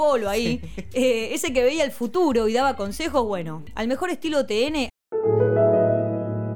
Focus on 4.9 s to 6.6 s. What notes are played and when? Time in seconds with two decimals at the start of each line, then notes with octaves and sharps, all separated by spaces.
5.12 A4
5.23 A2 F#3 G#4
5.40 B4
5.56 E5
5.72 A2 F#3 D#5
6.21 A2 F#3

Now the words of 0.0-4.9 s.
bolo ahí. Eh, ese que veía el futuro y daba consejos, bueno, al mejor estilo TN,